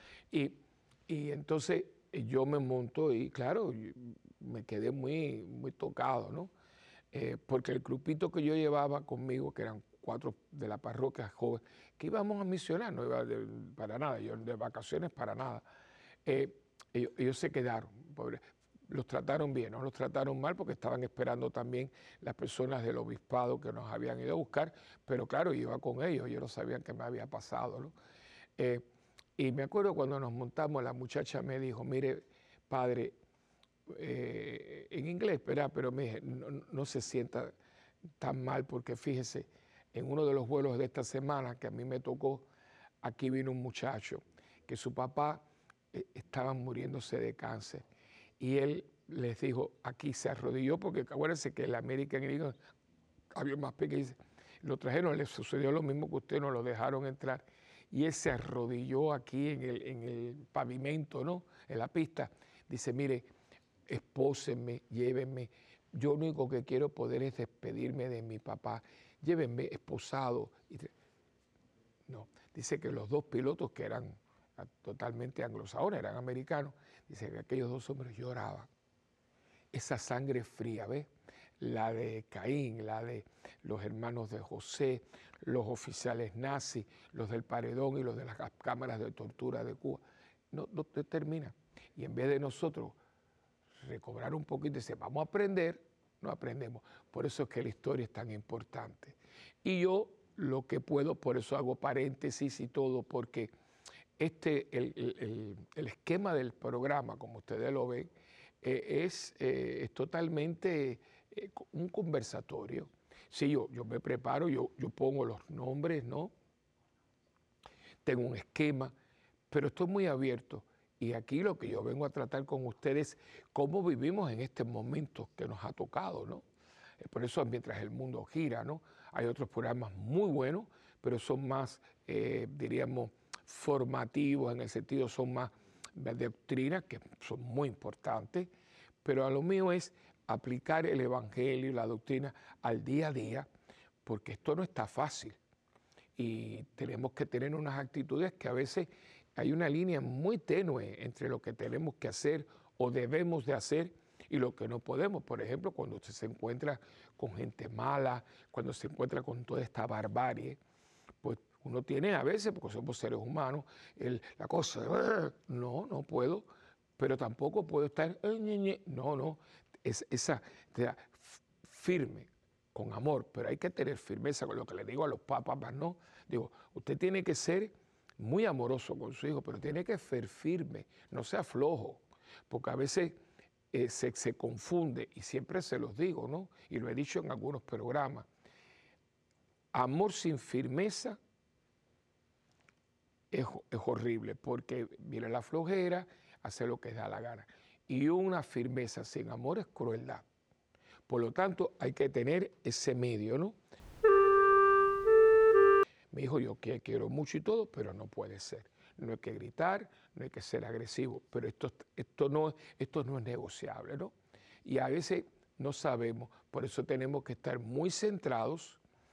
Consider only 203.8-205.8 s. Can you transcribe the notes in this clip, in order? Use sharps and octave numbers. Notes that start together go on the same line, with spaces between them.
A4
G4
A4
G4